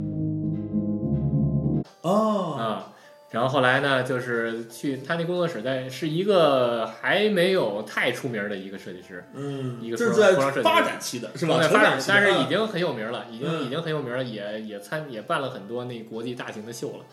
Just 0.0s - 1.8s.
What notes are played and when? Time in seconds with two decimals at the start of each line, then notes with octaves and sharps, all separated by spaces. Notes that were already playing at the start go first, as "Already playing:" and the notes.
Already playing: G#1 G#2 D#3
0.11 G#1 G#2 D#3
0.42 G#2 E3 G#3
0.71 G#2 E3 G#3
1.02 D2 C#3 F3 G#3
1.31 D2 C#3 F3 G#3
1.63 D#3 G3 A#3